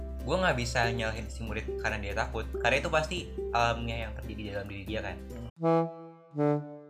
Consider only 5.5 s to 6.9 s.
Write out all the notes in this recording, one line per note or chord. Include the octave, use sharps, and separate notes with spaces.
E3
D3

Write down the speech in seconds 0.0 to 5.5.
gue nggak bisa nyalahin si murid karena dia takut. Karena itu pasti alamnya yang terjadi dalam diri dia kan.